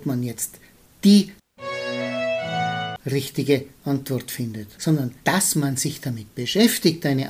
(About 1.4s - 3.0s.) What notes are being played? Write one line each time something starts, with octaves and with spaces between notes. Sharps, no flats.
B2 C#5
E5
A2 E3 F#5